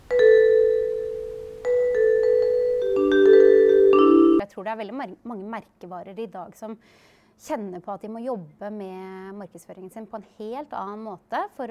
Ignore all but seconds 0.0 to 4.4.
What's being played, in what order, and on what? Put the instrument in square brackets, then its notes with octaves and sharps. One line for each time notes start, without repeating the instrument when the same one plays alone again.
[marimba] B4
A4
B4
A4
B4
B4
G4
D4
G4
A4
B4
A4
G4
D4
E4